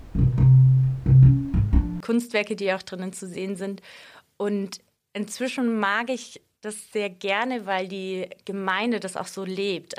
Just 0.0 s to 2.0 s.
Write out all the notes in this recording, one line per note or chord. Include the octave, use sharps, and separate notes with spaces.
B2 D#3
C3 D#4
C3 E3
C#4
G#2
F3 D4